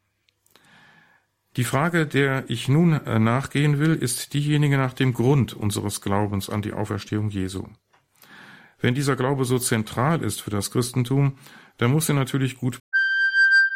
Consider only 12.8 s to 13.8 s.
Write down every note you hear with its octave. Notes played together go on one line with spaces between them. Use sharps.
G6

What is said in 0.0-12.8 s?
Die Frage, der ich nun äh, nachgehen will, ist diejenige nach dem Grund unseres Glaubens an die Auferstehung Jesu. Wenn dieser Glaube so zentral ist für das Christentum, dann muss er natürlich gut